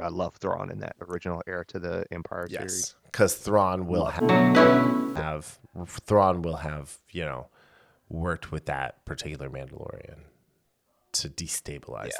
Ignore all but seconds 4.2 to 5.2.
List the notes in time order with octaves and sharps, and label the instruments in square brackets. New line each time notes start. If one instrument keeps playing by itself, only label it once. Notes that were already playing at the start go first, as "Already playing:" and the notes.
Already playing: [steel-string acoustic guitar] B2 D3 [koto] A3 E4
[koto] F#3
C#4 E4 B4